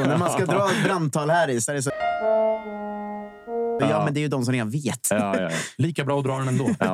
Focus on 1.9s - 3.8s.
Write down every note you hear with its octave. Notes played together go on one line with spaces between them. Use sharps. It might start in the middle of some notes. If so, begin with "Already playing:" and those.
Already playing: D#5
F5
A3
G#3
A#3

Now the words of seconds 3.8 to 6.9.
Ja, men det är ju de som redan vet. Ja, ja, Lika bra att dra den ändå.